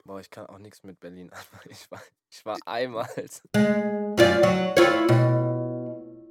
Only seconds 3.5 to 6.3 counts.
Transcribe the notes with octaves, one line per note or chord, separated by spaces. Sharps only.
G#3
F#2 F4 D5
F#3
E4 F4 C#5
B2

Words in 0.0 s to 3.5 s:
Boah, ich kann auch nichts mit Berlin anfangen. Ich war, ich war einmal,